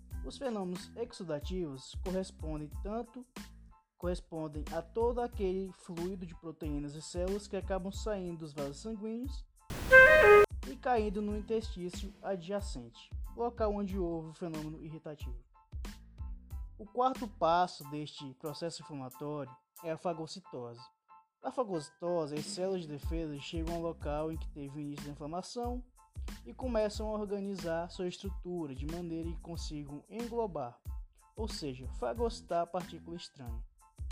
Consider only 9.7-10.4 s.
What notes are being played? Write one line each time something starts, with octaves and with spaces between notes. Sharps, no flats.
C5
D#5
G#4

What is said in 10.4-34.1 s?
e caindo no intestino adjacente local onde houve o fenômeno irritativo. O quarto passo deste processo inflamatório é a fagocitose. Na fagocitose, as células de defesa chegam ao local em que teve início da inflamação e começam a organizar sua estrutura de maneira que consigam englobar, ou seja, fagocitar a partícula estranha.